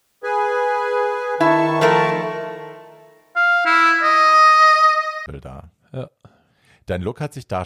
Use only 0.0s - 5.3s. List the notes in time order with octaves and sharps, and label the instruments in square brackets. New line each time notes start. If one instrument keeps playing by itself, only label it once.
[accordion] G#4 B4 G#5
[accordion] D#3 A5 C#6 [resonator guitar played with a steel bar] E4
[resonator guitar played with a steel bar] F3 A3 A#4
[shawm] F5
E4
D#5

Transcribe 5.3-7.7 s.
will da. Ja. Dein Look hat sich da